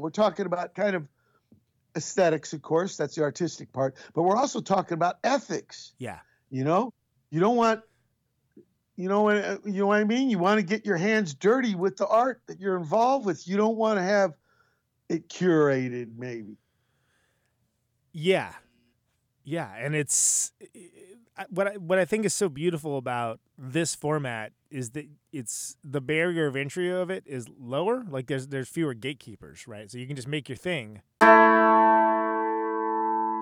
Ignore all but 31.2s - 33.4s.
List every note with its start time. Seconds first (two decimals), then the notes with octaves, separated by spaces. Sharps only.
31.21 A3 E4